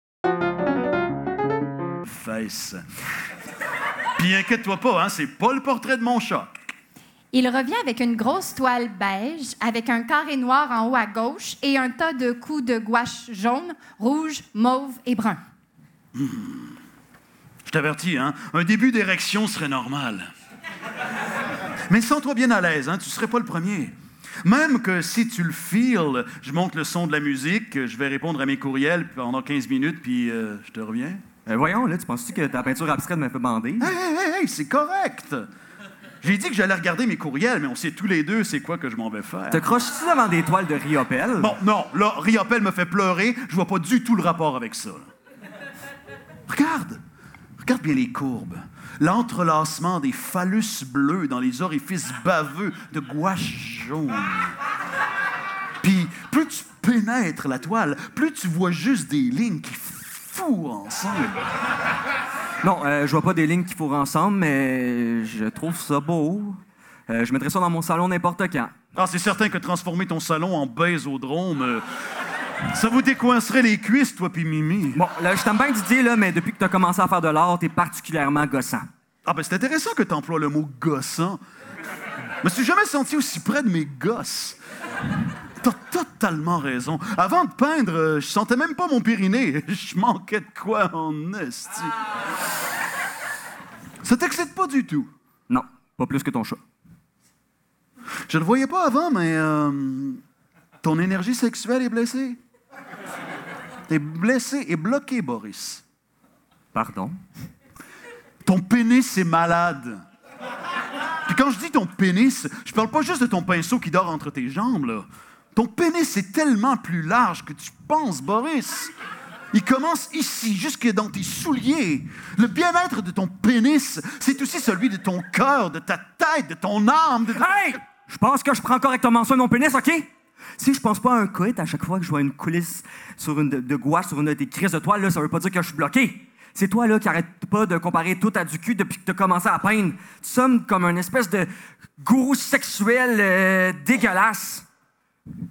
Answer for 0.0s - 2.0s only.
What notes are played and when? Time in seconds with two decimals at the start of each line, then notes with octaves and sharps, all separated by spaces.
0.24 F3 F#4
0.40 C#2 F4
0.58 F#3 D4
0.66 C#4
0.75 F#3 B3
0.84 D4
0.93 C#2 F4
1.09 C#3
1.27 C#3 F#4
1.38 G#4
1.44 C#3
1.50 A4
1.61 C#3
1.79 F3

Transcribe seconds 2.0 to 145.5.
fesses. Puis inquiète-toi pas, hein, c'est pas le portrait de mon chat. Il revient avec une grosse toile beige, avec un carré noir en haut à gauche et un tas de coups de gouache jaune, rouge, mauve et brun. Je t'avertis, hein, un début d'érection serait normal. Mais sens-toi bien à l'aise, hein, tu ne serais pas le premier. Même que si tu le feels, je monte le son de la musique, je vais répondre à mes courriels pendant 15 minutes, puis euh, je te reviens. Euh, voyons, là, tu penses-tu que ta peinture abstraite m'a fait bander? Hey, hey, hey, hey, c'est correct! J'ai dit que j'allais regarder mes courriels, mais on sait tous les deux c'est quoi que je m'en vais faire. Te croches-tu devant des toiles de Riopel? Bon, non, là, Riopel me fait pleurer, je vois pas du tout le rapport avec ça. là. Regarde! Regarde bien les courbes. L'entrelacement des phallus bleus dans les orifices baveux de gouache jaune. Puis, plus tu pénètres la toile, plus tu vois juste des lignes qui fourrent ensemble. Non, euh, je vois pas des lignes qui fourrent ensemble, mais je trouve ça beau. Euh, je mettrais ça dans mon salon n'importe quand. Ah, c'est certain que transformer ton salon en baisodrome, euh, ça vous décoincerait les cuisses, toi puis Mimi. Bon, là, je t'aime bien Didier, là, mais depuis que t'as commencé à faire de l'art, t'es particulièrement gossant. Ah, ben c'est intéressant que tu emploies le mot gossant. Je me suis jamais senti aussi près de mes gosses. T'as totalement raison. Avant de peindre, euh, je sentais même pas mon périnée. Je manquais de quoi en esti. Ça t'excite pas du tout? Non, pas plus que ton chat. Je le voyais pas avant, mais euh, ton énergie sexuelle est blessée. T'es blessé et bloqué, Boris. Pardon? Ton pénis est malade. Puis quand je dis ton pénis, je parle pas juste de ton pinceau qui dort entre tes jambes, là. Ton pénis est tellement plus large que tu penses, Boris. Il commence ici, jusque dans tes souliers. Le bien-être de ton pénis, c'est aussi celui de ton cœur, de ta tête, de ton âme. De... Hey! Je pense que je prends correctement soin de mon pénis, OK? Si je pense pas à un coït à chaque fois que je vois une coulisse sur une de, gouache sur une de tes crises de toile, là, ça veut pas dire que je suis bloqué. C'est toi là qui arrête pas de comparer tout à du cul depuis que t'as commencé à peindre. Tu sommes comme un espèce de gourou sexuel euh, dégueulasse.